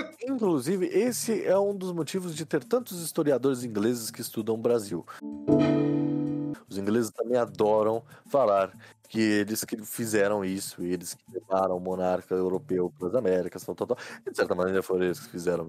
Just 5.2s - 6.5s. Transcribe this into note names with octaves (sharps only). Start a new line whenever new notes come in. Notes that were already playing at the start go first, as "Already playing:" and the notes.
Already playing: A3 D4
D3 B3 E4 A4 E5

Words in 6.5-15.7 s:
Os ingleses também adoram falar que eles que fizeram isso, e eles que levaram o monarca europeu para as Américas, tal, tal, tal. E, de certa maneira foram eles que fizeram.